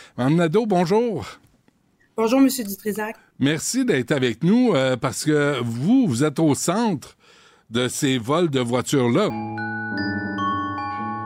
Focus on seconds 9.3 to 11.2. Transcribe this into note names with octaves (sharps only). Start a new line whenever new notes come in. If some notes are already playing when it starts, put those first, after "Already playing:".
Already playing: A2 G#5
F#6
G2
G#2 A6
G2
C#6
G2
G#5
A2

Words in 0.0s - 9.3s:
Madame Nadeau, bonjour. Bonjour, Monsieur Dutrisac. Merci d'être avec nous euh, parce que vous, vous êtes au centre de ces vols de voitures-là.